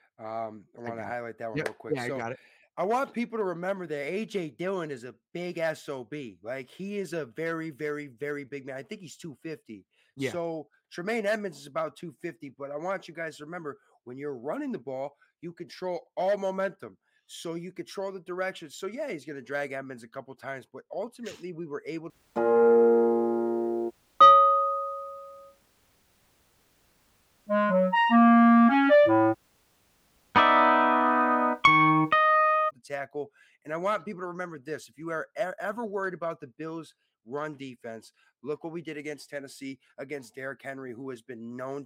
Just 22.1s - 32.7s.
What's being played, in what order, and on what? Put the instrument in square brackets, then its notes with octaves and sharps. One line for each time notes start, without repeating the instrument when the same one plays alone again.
[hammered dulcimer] A#2 F4 G#4 A#4
[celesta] C#5 D#6
[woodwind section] G#3
F#3
A#5
A#3
C#4
D5
A2
[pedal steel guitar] B3 D#4 D5 E5
D#3 C#6
D#5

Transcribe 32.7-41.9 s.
to tackle. And I want people to remember this: if you are ever worried about the Bills' run defense, look what we did against Tennessee against Derrick Henry, who has been known